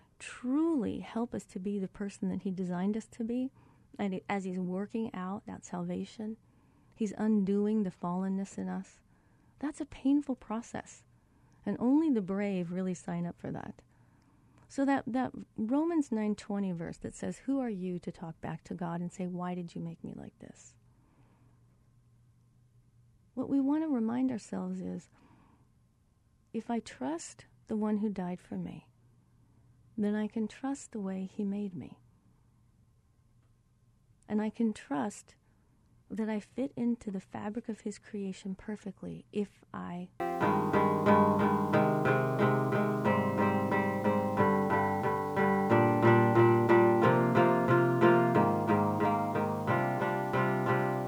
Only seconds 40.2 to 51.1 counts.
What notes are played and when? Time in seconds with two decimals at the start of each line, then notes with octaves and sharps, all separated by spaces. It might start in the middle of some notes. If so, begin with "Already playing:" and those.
Already playing: F3 C4 G4
40.41 G2 D#3 G#3
40.73 G2 D#3 G#3
41.06 G2 D#3 G#3
41.39 G2 D#3 G#3
41.73 C3 D#3 G#3
42.05 C3 D#3 G#3
42.39 C3 D#3 G#3
42.72 C3 D#3 G#3
43.05 G#2 G3 C4
43.38 G#2 G3 C4
43.71 G#2 G3 C4
44.04 G#2 G3 C4
44.37 G2 D3 G3
44.70 G2 D3 G3
45.03 G2 D3 G3
45.36 G2 D3 G3
45.70 A#2 G3 D4
46.02 A#2 G3 D4
46.35 A#2 G3 D4
46.69 A#2 G3 D4
47.02 C3 F3 A#3 F4
47.35 C3 F3 A#3 F4
47.68 C3 F3 A#3 F4
48.01 C3 F3 A#3 F4
48.35 G#2 D#3 A#3
48.68 G#2 D#3 A#3
49.00 G#2 D#3 A#3
49.34 G#2 D#3 A#3
49.67 C3 G3 D4 F4
50.00 C3 G3 D4 F4
50.33 C3 G3 D4 F4
50.66 C3 G3 D4 F4